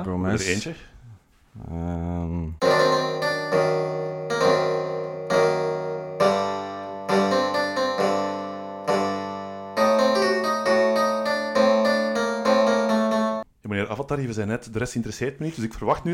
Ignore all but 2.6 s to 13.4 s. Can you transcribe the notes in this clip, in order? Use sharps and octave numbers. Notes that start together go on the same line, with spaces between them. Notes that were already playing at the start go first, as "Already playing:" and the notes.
F#2 D#3 C4
D4
C4
C4
D4
F#2 D#3
A#3
F#2 D#3 C4
F#2 D#3 A#3
G2 D3 G3
G2 D3 G3
C4
D4
C4
G2 D3
G2 D3
A2 D#4
C4
G4
F#4
D#4
A2 F#4
D#4
D4
A2 C4
D4
A#3
A2 C4
A#3
A3
A3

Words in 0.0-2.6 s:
Gomez. Er eentje. Ehm,